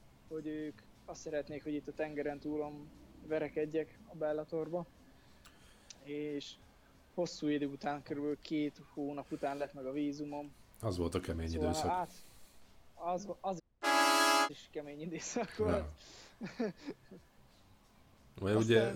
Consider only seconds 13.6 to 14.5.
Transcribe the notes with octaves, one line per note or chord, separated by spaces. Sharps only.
C#4 D4 E4 G#4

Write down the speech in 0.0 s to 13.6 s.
hogy ők azt szeretnék, hogy itt a tengeren túlon verekedjek a Bellatorba, és hosszú idő után, körülbelül két hónap után lett meg a vízumom. Az volt a kemény szóval időszak. Hát, az, az